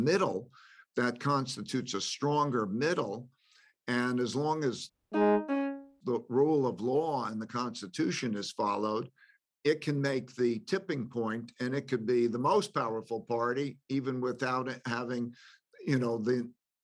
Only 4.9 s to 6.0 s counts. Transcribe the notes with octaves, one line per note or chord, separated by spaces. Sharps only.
G#3 D#4
C#4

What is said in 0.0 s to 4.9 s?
middle that constitutes a stronger middle. And as long as